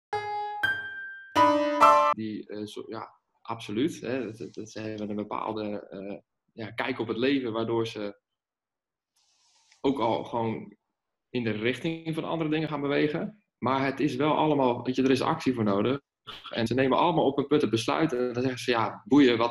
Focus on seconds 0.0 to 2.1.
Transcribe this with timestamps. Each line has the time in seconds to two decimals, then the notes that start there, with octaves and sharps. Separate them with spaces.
0.13 G#4
0.63 G6
1.36 D4 D#4 B5
1.80 D5 E5 A5 C6 D6 E6